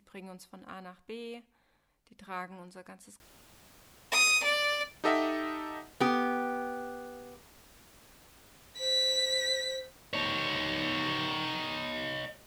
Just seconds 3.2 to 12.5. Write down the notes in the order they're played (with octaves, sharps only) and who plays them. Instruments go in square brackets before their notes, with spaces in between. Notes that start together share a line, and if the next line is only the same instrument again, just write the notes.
[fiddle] D#6
D5
[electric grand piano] D#4 G4 A4 D#5 E5 F#5
[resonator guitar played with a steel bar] B3 G4
[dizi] C5 [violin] B6
[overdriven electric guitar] D#4 C#5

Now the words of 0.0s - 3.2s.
bringen uns von A nach B, die tragen unser ganzes